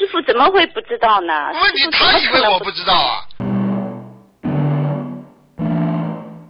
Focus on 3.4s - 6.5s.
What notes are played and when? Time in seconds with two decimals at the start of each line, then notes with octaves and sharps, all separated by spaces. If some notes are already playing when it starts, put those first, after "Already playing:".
Already playing: B2 G3 B3
4.45 D3 F#3 B3 D4
5.59 E3 A3 D4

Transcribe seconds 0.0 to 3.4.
师傅怎么会不知道呢？问题他以为我不知道啊。